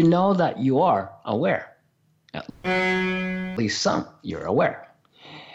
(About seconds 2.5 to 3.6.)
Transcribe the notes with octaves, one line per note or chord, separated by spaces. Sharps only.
F#3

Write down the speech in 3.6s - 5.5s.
least some, you're aware.